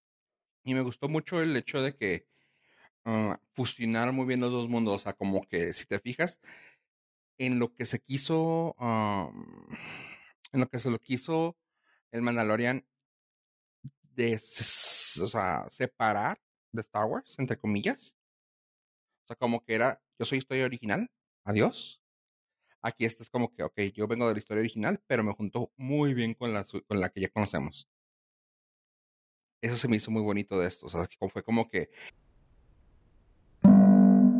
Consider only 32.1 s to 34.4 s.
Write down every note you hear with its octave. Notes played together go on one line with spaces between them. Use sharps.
G3 B3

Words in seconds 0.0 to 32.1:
Y me gustó mucho el hecho de que ah, fusionaron muy bien los dos mundos. O sea, como que si te fijas en lo que se quiso, en lo que se lo quiso el Mandalorian de, o sea, separar de Star Wars, entre comillas. O sea, como que era, yo soy historia original, adiós. Aquí este es como que, ok, yo vengo de la historia original, pero me junto muy bien con la, con la que ya conocemos eso se me hizo muy bonito de esto. O sea, fue como que,